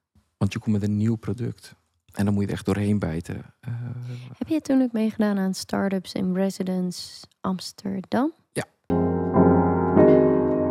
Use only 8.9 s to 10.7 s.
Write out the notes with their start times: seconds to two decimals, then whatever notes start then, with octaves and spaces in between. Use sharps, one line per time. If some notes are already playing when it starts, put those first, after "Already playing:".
Already playing: F#2 F3 G#3 C4
9.34 F#2 F3 G#3 C4
9.96 F2 D#3 G#3 D#4 F#4